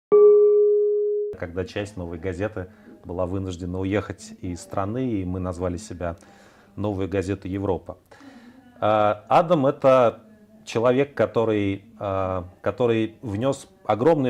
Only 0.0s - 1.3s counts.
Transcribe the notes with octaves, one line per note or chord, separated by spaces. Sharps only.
G#4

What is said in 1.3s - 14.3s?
когда часть новой газеты была вынуждена уехать из страны, и мы назвали себя «Новую газету Европа». А, Адам— это человек, который, а, который внес огромный